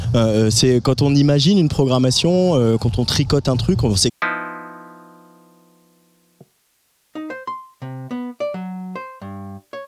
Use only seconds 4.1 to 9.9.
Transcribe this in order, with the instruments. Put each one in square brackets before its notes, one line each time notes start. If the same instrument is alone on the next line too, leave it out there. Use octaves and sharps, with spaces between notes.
[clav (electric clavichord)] F3 B3 D#4 E4
[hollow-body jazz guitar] D#4
C5
C6
C3
B3
D5
F#3
C5
G2
C#5